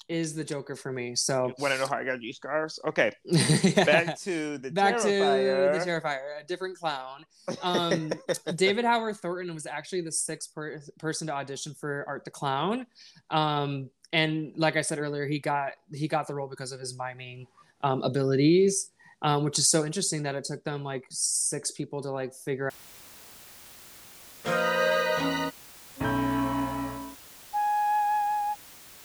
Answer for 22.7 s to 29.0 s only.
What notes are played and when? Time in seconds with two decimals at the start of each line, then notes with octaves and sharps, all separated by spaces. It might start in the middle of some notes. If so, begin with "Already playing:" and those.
24.46 F3 A#3 B4 C5 D#5 A#5 F#6 B6
25.17 E2 C4 C#4
26.00 B1 A3 C#4 B5 G6
27.53 G#5